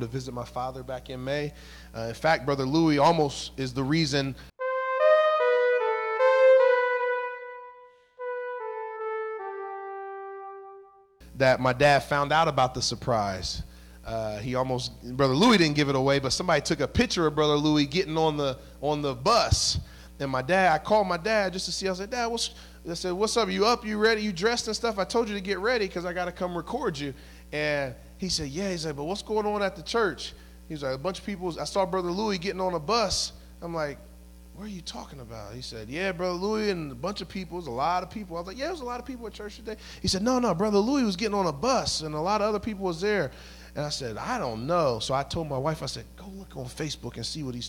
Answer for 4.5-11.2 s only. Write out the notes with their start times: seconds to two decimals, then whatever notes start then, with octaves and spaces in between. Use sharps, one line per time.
4.60 C5
5.00 D#5
5.40 B4
5.80 A4
6.19 C5
6.60 B4
7.00 B4
8.19 B4
8.60 A4
8.99 A4
9.39 G4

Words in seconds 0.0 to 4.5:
to visit my father back in May. Uh, in fact, Brother Louis almost is the reason